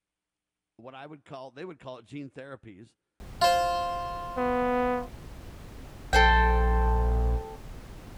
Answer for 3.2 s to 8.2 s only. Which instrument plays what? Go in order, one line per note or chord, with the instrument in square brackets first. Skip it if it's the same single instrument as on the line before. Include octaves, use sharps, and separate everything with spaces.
[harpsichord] F4 C5
[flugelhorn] B3
[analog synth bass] A#1 [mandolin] A4 C5 G5